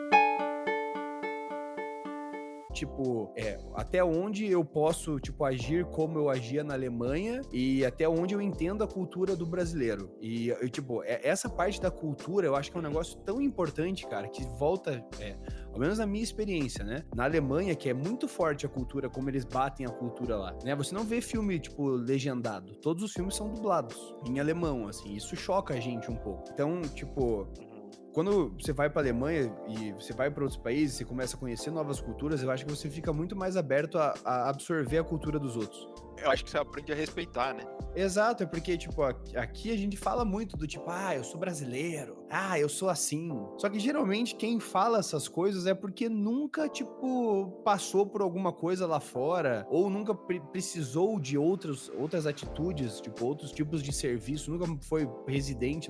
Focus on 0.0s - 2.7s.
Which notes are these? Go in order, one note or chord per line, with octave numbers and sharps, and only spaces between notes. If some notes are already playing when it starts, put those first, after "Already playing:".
Already playing: D4
A4 G#5
D4
A4
D4
A4
D4
A4
D4
A4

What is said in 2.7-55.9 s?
tipo, é, até onde eu posso, tipo, agir como eu agia na Alemanha e até onde eu entendo a cultura do brasileiro. E, tipo, é, essa parte da cultura eu acho que é um negócio tão importante, cara, que volta, é, ao menos na minha experiência, né? Na Alemanha, que é muito forte a cultura, como eles batem a cultura lá, né? Você não vê filme, tipo, legendado. Todos os filmes são dublados em alemão, assim. Isso choca a gente um pouco. Então, tipo, quando você vai para a Alemanha e você vai para outros países, você começa a conhecer novas culturas, eu acho que você fica muito mais aberto a, a absorver a cultura dos outros eu acho que você aprende a respeitar, né? Exato, é porque, tipo, aqui a gente fala muito do tipo, ah, eu sou brasileiro, ah, eu sou assim. Só que geralmente quem fala essas coisas é porque nunca, tipo, passou por alguma coisa lá fora, ou nunca pre precisou de outros, outras atitudes, tipo, outros tipos de serviço, nunca foi residente